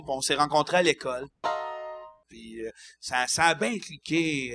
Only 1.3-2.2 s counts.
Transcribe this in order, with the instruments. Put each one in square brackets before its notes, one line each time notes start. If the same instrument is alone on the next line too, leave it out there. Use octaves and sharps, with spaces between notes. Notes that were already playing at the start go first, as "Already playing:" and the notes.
[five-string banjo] F#4 A4 F5 [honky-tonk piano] D#5 A#5 C6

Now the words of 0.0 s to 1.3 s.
Puis on s'est rencontrés à l'école.